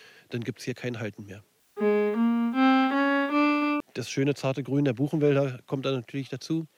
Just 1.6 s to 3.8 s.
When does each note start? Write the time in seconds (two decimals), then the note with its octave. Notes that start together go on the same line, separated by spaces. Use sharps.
1.78 G#3
2.17 A#3
2.55 C4
2.93 C#4
3.32 D4